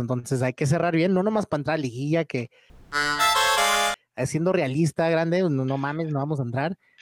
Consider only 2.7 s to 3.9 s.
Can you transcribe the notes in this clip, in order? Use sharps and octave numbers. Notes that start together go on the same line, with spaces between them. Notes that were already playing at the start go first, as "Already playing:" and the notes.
D3
E5 F5 A5
A4 C5 C#5
G#3 D5 F5